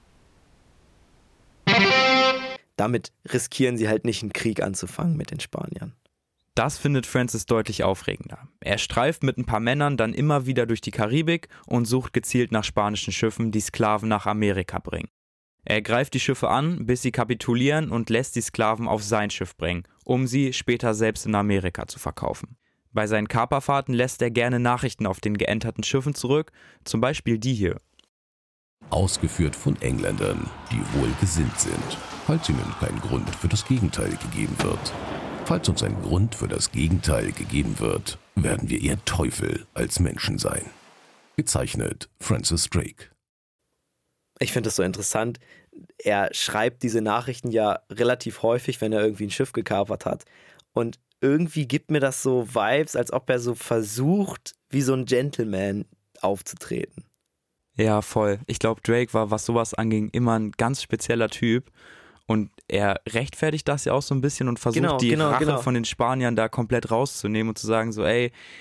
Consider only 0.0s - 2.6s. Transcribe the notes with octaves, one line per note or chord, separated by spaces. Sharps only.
G3
A#3
G3
G4
C4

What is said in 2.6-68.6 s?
Damit riskieren sie halt nicht einen Krieg anzufangen mit den Spaniern. Das findet Francis deutlich aufregender. Er streift mit ein paar Männern dann immer wieder durch die Karibik und sucht gezielt nach spanischen Schiffen, die Sklaven nach Amerika bringen. Er greift die Schiffe an, bis sie kapitulieren und lässt die Sklaven auf sein Schiff bringen, um sie später selbst in Amerika zu verkaufen. Bei seinen Kaperfahrten lässt er gerne Nachrichten auf den geänterten Schiffen zurück, zum Beispiel die hier. Ausgeführt von Engländern, die wohlgesinnt sind, falls ihnen kein Grund für das Gegenteil gegeben wird. Falls uns ein Grund für das Gegenteil gegeben wird, werden wir eher Teufel als Menschen sein. Gezeichnet Francis Drake. Ich finde das so interessant. Er schreibt diese Nachrichten ja relativ häufig, wenn er irgendwie ein Schiff gekapert hat. Und irgendwie gibt mir das so Vibes, als ob er so versucht, wie so ein Gentleman aufzutreten. Ja, voll. Ich glaube, Drake war, was sowas anging, immer ein ganz spezieller Typ. Und er rechtfertigt das ja auch so ein bisschen und versucht Genau, die genau, Rache genau. von den Spaniern da komplett rauszunehmen und zu sagen so, ey,